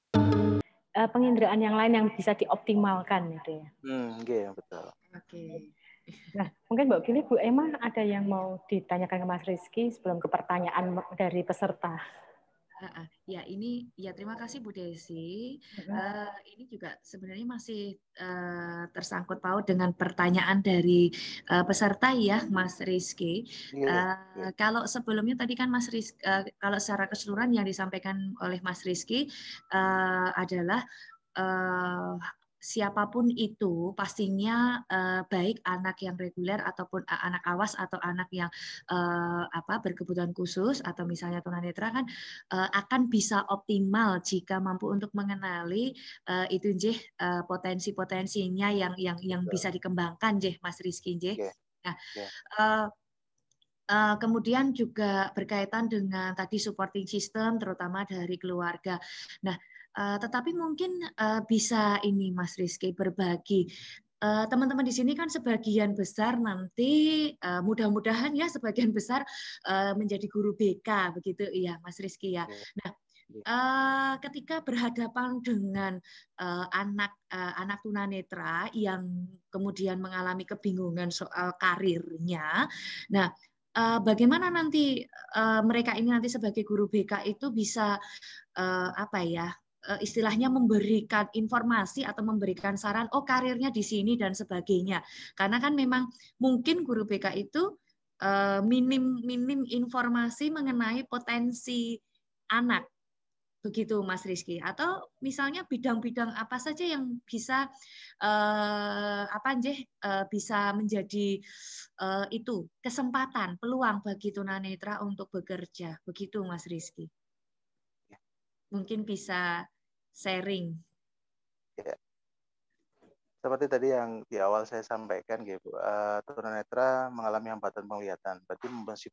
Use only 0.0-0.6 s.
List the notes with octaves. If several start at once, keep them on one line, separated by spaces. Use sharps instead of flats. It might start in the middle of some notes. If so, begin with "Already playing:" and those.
G#2 G#3 D4 A4
G#4